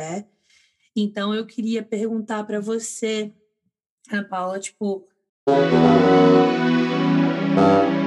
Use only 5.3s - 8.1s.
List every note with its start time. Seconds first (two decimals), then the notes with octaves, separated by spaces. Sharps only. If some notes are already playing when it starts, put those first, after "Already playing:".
5.47 C#3 E3 B3 F#4 B4
5.71 E2
5.83 G2
5.94 F#2
6.86 E3 G3 C#4
7.56 G2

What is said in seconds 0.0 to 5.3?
é. Então, eu queria perguntar para você, Ana Paula, tipo,